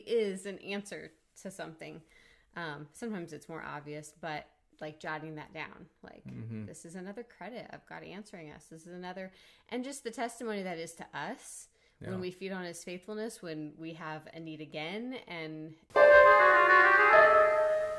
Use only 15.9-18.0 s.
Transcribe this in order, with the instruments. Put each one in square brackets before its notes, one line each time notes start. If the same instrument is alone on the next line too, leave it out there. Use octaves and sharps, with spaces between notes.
[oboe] C5 [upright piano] D5
[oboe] C5
G#4
F#4
F4
F#4
G4
G#4
[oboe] A4 [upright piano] D#5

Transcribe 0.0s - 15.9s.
is an answer to something. Um, sometimes it's more obvious, but like jotting that down, like mm-hmm. this is another credit of God answering us. This is another, and just the testimony that is to us when we feed on His faithfulness, when we have a need again, and